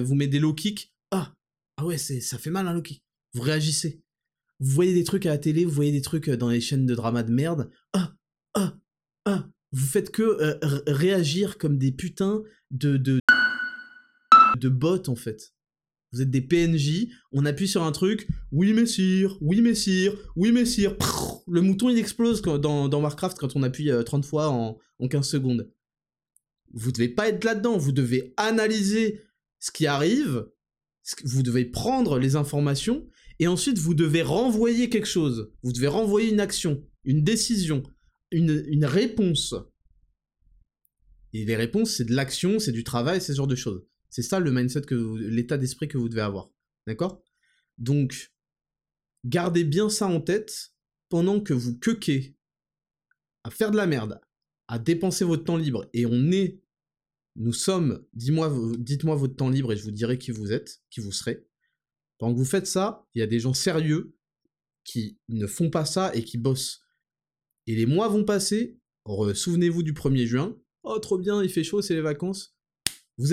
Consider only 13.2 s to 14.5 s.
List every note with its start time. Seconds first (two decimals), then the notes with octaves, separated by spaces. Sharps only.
13.29 F#6
14.32 E6